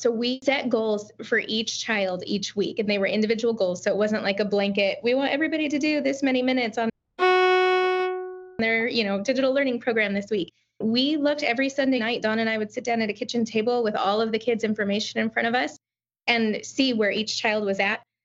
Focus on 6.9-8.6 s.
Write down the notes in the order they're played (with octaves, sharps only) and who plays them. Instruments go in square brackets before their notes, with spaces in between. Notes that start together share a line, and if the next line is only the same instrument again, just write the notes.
[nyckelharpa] F#4